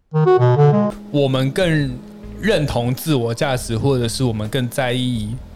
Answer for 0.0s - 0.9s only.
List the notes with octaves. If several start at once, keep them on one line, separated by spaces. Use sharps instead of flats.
D#3
F#4
B2
D3
G#3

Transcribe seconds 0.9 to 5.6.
我们更。认同自我价值，或者是我们更在意